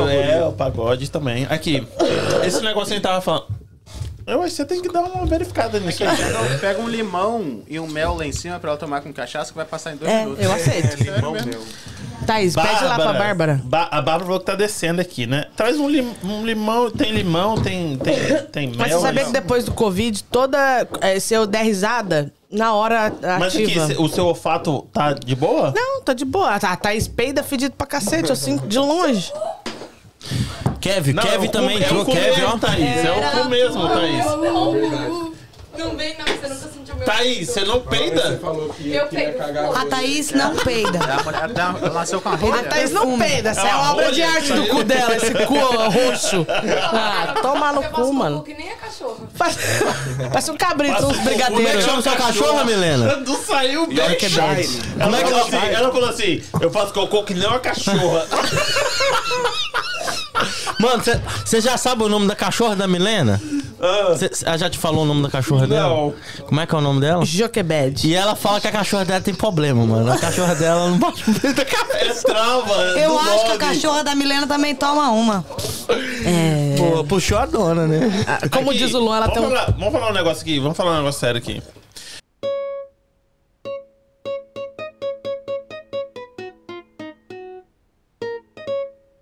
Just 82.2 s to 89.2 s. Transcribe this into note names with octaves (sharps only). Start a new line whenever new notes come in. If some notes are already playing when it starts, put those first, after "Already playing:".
C#5
C#5
C#5
C#5
D#5
C#5
C#5
C#5
D#5
C#5
B4
F#4
F4
D#4
F#4
A#4
D#5
C#5